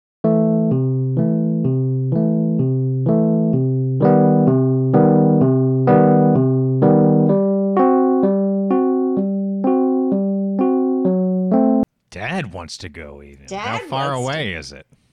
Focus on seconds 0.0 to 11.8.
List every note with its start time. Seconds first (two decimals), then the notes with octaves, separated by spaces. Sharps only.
0.24 E3 A3
0.71 C3
1.17 E3 A3
1.65 C3
2.12 E3 A3
2.59 C3
3.06 E3 A3
3.53 C3
4.01 D#3 G3 B3
4.48 C3
4.94 D#3 G3 B3
5.42 C3
5.87 D#3 G3 B3
6.35 C3
6.82 D#3 G3 B3
7.29 G3
7.77 C4 F#4
8.23 G3
8.71 C4 F#4
9.17 G3
9.64 C4 F#4
10.12 G3
10.59 C4 F#4
11.05 F#3
11.52 A3 C4